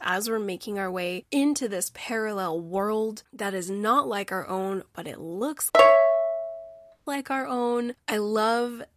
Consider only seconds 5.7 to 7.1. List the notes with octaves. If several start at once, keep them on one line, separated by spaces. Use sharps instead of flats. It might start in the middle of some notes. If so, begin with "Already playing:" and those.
C#5 E5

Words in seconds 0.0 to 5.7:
as we're making our way into this parallel world that is not like our own, but it looks